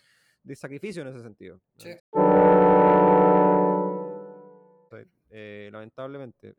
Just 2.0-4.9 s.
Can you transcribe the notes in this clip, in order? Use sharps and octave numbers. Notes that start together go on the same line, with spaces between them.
D#3 F#3 G3 D4 A4 B4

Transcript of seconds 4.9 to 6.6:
Eh, lamentablemente.